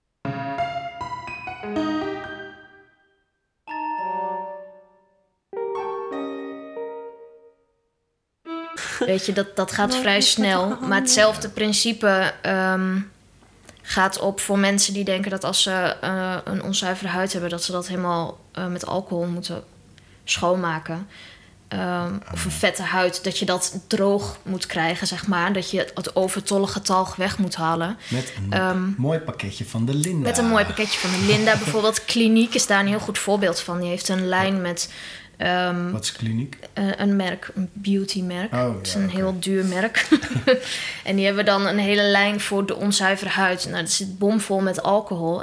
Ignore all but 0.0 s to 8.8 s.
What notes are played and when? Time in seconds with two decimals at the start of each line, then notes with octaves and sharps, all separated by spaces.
0.25 C#3
0.58 F5
1.01 B5
1.27 D#7
1.47 F#5
1.63 G#3
1.76 D#4
2.01 G4
2.24 G6
3.68 D#4 A5 A#5 A6
3.98 F#3 G3 D5 A#5
5.53 G4 A#4
5.75 G5 A5 C#6
6.11 C#4 D#5
6.77 A#4
8.46 E4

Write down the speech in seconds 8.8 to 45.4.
Weet je, dat, dat gaat vrij snel. Maar hetzelfde principe ehm, gaat op voor mensen die denken dat als ze eh, een onzuivere huid hebben, dat ze dat helemaal eh, met alcohol moeten schoonmaken. Ehm, of een vette huid, dat je dat droog moet krijgen, zeg maar. Dat je het overtollige talg weg moet halen. Met een Ehm, mooi pakketje van de Linda. Met een mooi pakketje van de Linda bijvoorbeeld. Kliniek is daar een heel goed voorbeeld van. Die heeft een lijn met ehm, Wat is kliniek? eh, een merk, een beautymerk. Oh, het is ja, een heel duur merk. en die hebben dan een hele lijn voor de onzuivere huid. Nou, dat zit bomvol met alcohol.